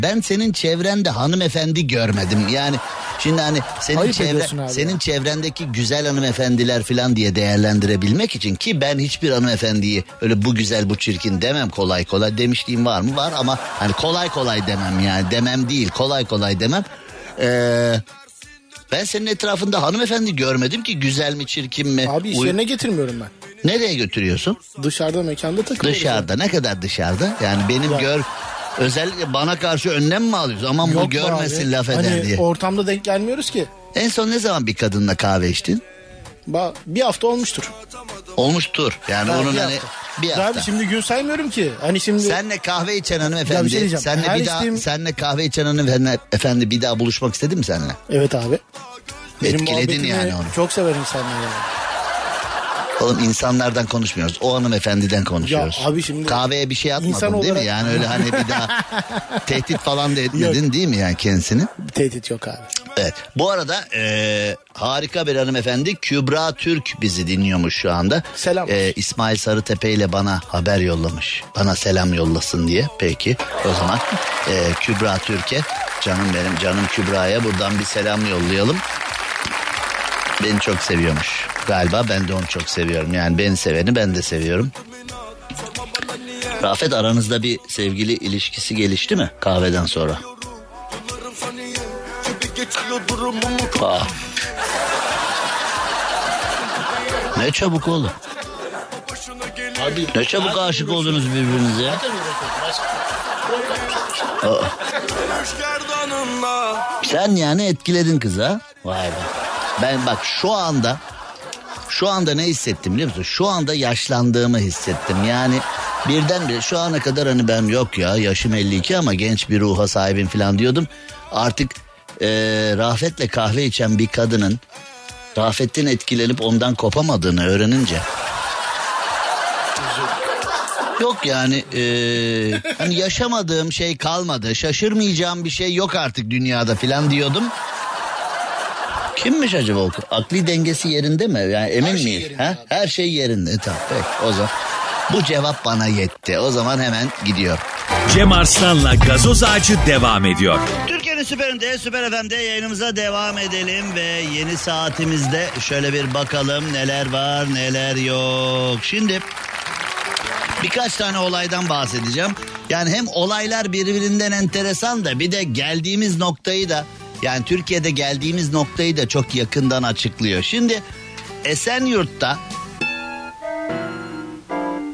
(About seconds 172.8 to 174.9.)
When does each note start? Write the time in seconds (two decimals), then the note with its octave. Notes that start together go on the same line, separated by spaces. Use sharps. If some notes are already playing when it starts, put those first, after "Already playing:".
172.81 E2 G#5 A5 F6
173.42 D#4 E5
173.69 A#2 E3 F#3 F6
174.10 D#4
174.50 F3 G3 D4 E4 G4 A#4 F5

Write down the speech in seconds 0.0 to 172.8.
Ben senin çevrende hanımefendi görmedim. Yani şimdi hani senin Ayıp çevre senin ya. çevrendeki güzel hanımefendiler falan diye değerlendirebilmek için ki ben hiçbir hanımefendiyi öyle bu güzel bu çirkin demem kolay kolay demişliğim var mı? Var ama hani kolay kolay demem yani demem değil kolay kolay demem. Ee, ben senin etrafında hanımefendi görmedim ki güzel mi çirkin mi? Abi iş yerine getirmiyorum ben. Nereye götürüyorsun? Dışarıda mekanda takılıyoruz. Dışarıda ne kadar dışarıda? Yani benim Ya. gör özellikle bana karşı önlem mi alıyorsun? Aman Yok bu be görmesin abi. laf eder hani diye. ortamda denk gelmiyoruz ki. En son ne zaman bir kadınla kahve içtin? Ba bir hafta olmuştur. Olmuştur. Yani Ha, onun bir hani hafta. bir Abi hafta. şimdi gün saymıyorum ki. Hani şimdi Senle kahve içen hanımefendi. bir şey senle Her bir daha senle kahve içen hanımefendi efendi bir daha buluşmak istedi mi seninle? evet abi. Benim Etkiledin yani onu. Çok severim insanları. Yani. Oğlum insanlardan konuşmuyoruz. O hanımefendiden konuşuyoruz. Ya abi şimdi Kahveye bir şey atmadın değil mi? olarak- Yani öyle hani bir daha tehdit falan da etmedin değil mi yani kendisini? tehdit yok abi. Evet. Bu arada e, harika bir hanımefendi Kübra Türk bizi dinliyormuş şu anda. Selam. E, İsmail Sarıtepe ile bana haber yollamış. Bana selam yollasın diye. Peki o zaman e, Kübra Türk'e canım benim canım Kübra'ya buradan bir selam yollayalım. Beni çok seviyormuş. Galiba ben de onu çok seviyorum. Yani beni seveni ben de seviyorum. Rafet aranızda bir sevgili ilişkisi gelişti mi kahveden sonra? Aa. Ne çabuk oğlum. Abi Ne çabuk aşık oldunuz birbirinize ya. Aa. Sen yani etkiledin kızı ha? Vay be. Ben bak şu anda şu anda ne hissettim biliyor musun? Şu anda yaşlandığımı hissettim. Yani birdenbire şu ana kadar hani ben yok ya yaşım 52 ama genç bir ruha sahibim falan diyordum. Artık eee Rafet'le kahve içen bir kadının Rafet'ten etkilenip ondan kopamadığını öğrenince Yok yani eee, hani yaşamadığım şey kalmadı. Şaşırmayacağım bir şey yok artık dünyada filan diyordum. Kimmiş acaba o? Akli dengesi yerinde mi? Yani emin Her şey miyiz? yerinde ha? abi. Her şey yerinde. Tamam peki o zaman. Bu cevap bana yetti. O zaman hemen gidiyor. Cem Arslan'la gazoz ağacı devam ediyor. Türkiye'nin süperinde, süper FM'de yayınımıza devam edelim ve yeni saatimizde şöyle bir bakalım neler var neler yok. Şimdi birkaç tane olaydan bahsedeceğim. Yani hem olaylar birbirinden enteresan da bir de geldiğimiz noktayı da yani Türkiye'de geldiğimiz noktayı da çok yakından açıklıyor. Şimdi Esenyurt'ta